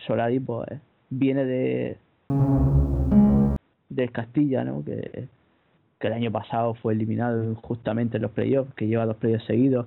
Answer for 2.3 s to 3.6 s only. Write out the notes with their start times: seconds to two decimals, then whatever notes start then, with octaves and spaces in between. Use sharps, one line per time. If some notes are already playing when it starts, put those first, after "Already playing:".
Already playing: C#3
2.39 C3
2.57 C#2
2.75 C#2
2.93 C3
3.11 C#3 G#3
3.29 C#2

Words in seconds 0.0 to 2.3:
Solari pues viene de